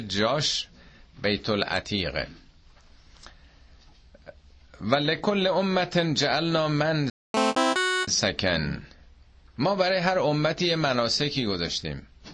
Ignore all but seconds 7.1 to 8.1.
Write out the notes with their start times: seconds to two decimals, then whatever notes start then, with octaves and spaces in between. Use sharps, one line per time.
7.34 A3 C4
7.56 C4 E4
7.76 F#4 F#5